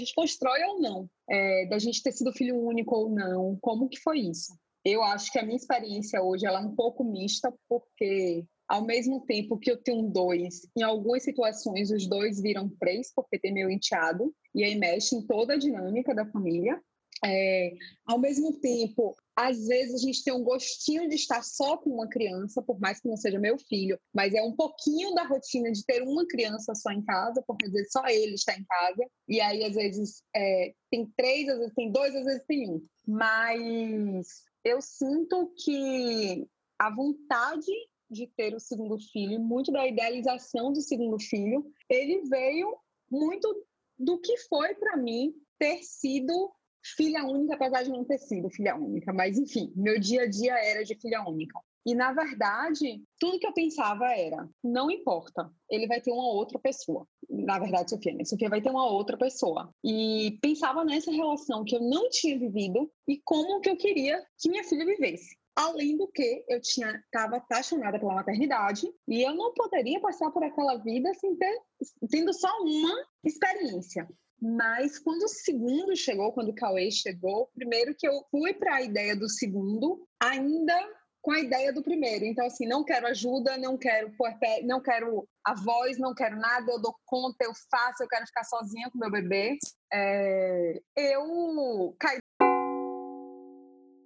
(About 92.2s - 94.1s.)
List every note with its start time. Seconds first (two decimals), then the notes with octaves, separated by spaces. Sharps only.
92.40 C#4 F#4 B4 F#5 G#5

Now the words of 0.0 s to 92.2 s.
gente constrói ou não, é, da gente ter sido filho único ou não, como que foi isso? Eu acho que a minha experiência hoje ela é um pouco mista, porque ao mesmo tempo que eu tenho dois, em algumas situações os dois viram três, porque tem meu enteado, e aí mexe em toda a dinâmica da família. É, ao mesmo tempo, às vezes a gente tem um gostinho de estar só com uma criança, por mais que não seja meu filho, mas é um pouquinho da rotina de ter uma criança só em casa, porque às vezes só ele está em casa, e aí às vezes é, tem três, às vezes tem dois, às vezes tem um. Mas eu sinto que a vontade de ter o segundo filho, muito da idealização do segundo filho, ele veio muito do que foi para mim ter sido filha única, apesar de não ter sido filha única, mas enfim, meu dia a dia era de filha única. E na verdade, tudo que eu pensava era: não importa, ele vai ter uma outra pessoa. Na verdade, Sofia, né? Sofia vai ter uma outra pessoa. E pensava nessa relação que eu não tinha vivido e como que eu queria que minha filha vivesse. Além do que, eu tinha estava apaixonada pela maternidade e eu não poderia passar por aquela vida sem ter tendo só uma experiência. Mas quando o segundo chegou, quando o Cauê chegou, primeiro que eu fui para a ideia do segundo, ainda com a ideia do primeiro. Então, assim, não quero ajuda, não quero não quero a voz, não quero nada, eu dou conta, eu faço, eu quero ficar sozinha com meu bebê. É... eu caí